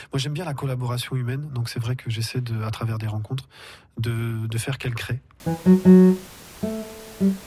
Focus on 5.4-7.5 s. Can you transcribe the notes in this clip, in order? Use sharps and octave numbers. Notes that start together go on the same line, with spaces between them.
E3
F#3
F#3
A3
G3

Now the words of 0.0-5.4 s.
moi j'aime bien la collaboration humaine, donc c'est vrai que j'essaie de, à travers des rencontres, de, de faire qu'elles créent,